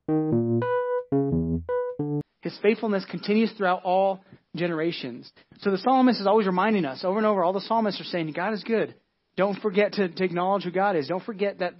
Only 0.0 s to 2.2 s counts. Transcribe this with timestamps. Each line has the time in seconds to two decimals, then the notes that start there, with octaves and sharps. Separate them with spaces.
0.09 D#3
0.32 A#2
0.62 B4
1.12 C#3
1.32 E2
1.69 B4
1.99 D3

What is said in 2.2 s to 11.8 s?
His faithfulness continues throughout all generations. So the psalmist is always reminding us over and over. All the psalmists are saying God is good. Don't forget to, to acknowledge who God is. Don't forget that.